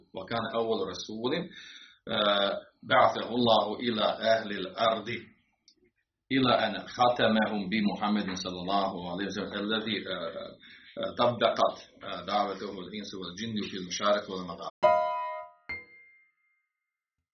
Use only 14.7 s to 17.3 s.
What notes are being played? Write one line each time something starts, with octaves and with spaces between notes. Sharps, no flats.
D#5 F5 B5
C7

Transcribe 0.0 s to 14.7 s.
vakane awwalu rasulim, e, ba'athahu Allahu ila ahli al-ardi ila an khatamahum bi Muhammedin sallallahu alaihi wa sallam tabekat davetuhu insu wal džinni fil mušarek wal.